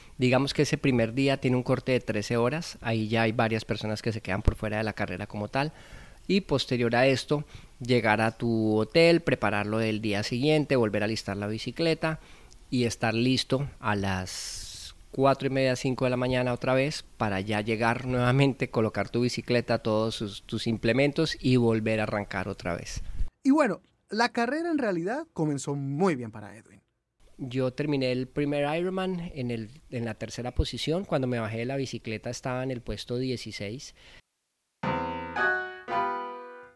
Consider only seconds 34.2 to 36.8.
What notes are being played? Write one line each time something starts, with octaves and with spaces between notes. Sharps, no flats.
E2 C4
F#4 D#5 F#5 G#5
B3 F4 G4 B4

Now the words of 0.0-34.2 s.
Digamos que ese primer día tiene un corte de 13 horas, ahí ya hay varias personas que se quedan por fuera de la carrera como tal. Y posterior a esto, llegar a tu hotel, prepararlo del día siguiente, volver a listar la bicicleta, y estar listo a las 4 y media, 5 de la mañana otra vez para ya llegar nuevamente, colocar tu bicicleta, todos tus implementos y volver a arrancar otra vez. Y bueno, la carrera en realidad comenzó muy bien para Edwin. Yo terminé el primer Ironman en, el, en la tercera posición. Cuando me bajé de la bicicleta estaba en el puesto 16.